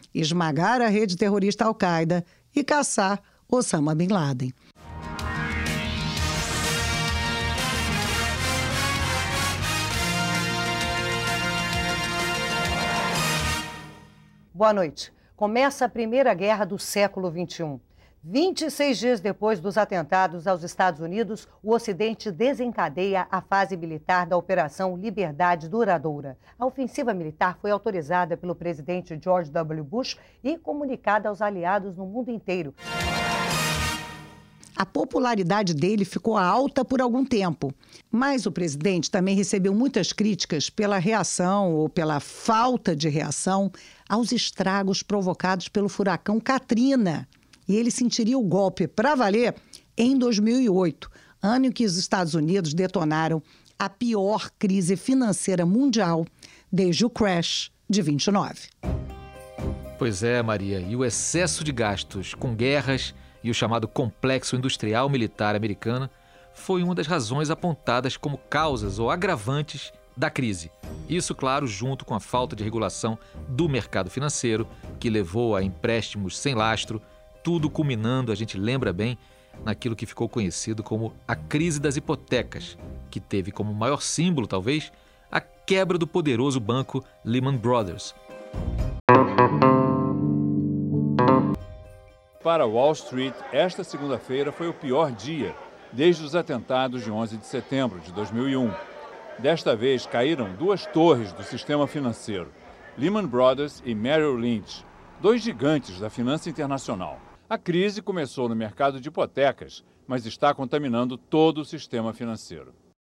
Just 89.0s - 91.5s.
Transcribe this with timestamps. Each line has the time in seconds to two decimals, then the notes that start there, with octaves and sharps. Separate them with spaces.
89.09 B2
89.14 G2 C3
89.38 B2
89.51 D3 A3
89.62 C3
89.86 G2
90.21 D3 A3
90.57 G2
90.92 D3 A3
91.19 B2
91.28 G2 C3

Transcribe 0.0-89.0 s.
esmagar a rede terrorista Al-Qaeda e caçar Osama Bin Laden. Boa noite. Começa a primeira guerra do século XXI. 26 dias depois dos atentados aos Estados Unidos, o Ocidente desencadeia a fase militar da Operação Liberdade Duradoura. A ofensiva militar foi autorizada pelo presidente George W. Bush e comunicada aos aliados no mundo inteiro. A popularidade dele ficou alta por algum tempo, mas o presidente também recebeu muitas críticas pela reação ou pela falta de reação aos estragos provocados pelo furacão Katrina e ele sentiria o golpe para valer em 2008, ano em que os Estados Unidos detonaram a pior crise financeira mundial desde o crash de 29. Pois é, Maria, e o excesso de gastos com guerras e o chamado complexo industrial militar americano foi uma das razões apontadas como causas ou agravantes da crise. Isso, claro, junto com a falta de regulação do mercado financeiro, que levou a empréstimos sem lastro tudo culminando, a gente lembra bem, naquilo que ficou conhecido como a crise das hipotecas, que teve como maior símbolo, talvez, a quebra do poderoso banco Lehman Brothers.